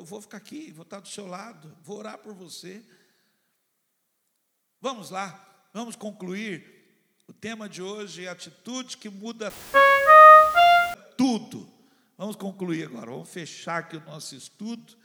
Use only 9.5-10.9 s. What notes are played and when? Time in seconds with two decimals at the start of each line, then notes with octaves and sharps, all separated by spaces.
9.75 C#5
10.08 D#5
10.56 F5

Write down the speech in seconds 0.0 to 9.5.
vou ficar aqui, vou estar do seu lado, vou orar por você. Vamos lá, vamos concluir. O tema de hoje é atitude que muda